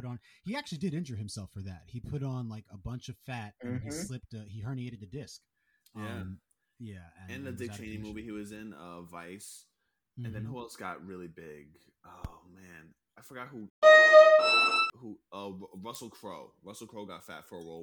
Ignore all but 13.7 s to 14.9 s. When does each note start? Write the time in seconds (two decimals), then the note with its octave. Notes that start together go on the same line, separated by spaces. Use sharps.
13.84 D#5
14.41 E6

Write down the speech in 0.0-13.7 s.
on he actually did injure himself for that he put on like a bunch of fat and he Mhm. slipped a, he herniated a disc Yeah. um, yeah and, he the dick cheney movie he was in uh vice And then Mhm. who else got really big? Oh man, I forgot who